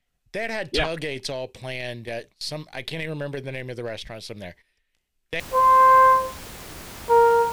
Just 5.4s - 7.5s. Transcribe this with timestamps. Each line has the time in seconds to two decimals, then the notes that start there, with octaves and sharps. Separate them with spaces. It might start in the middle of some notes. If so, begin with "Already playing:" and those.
5.54 C5
7.10 A#4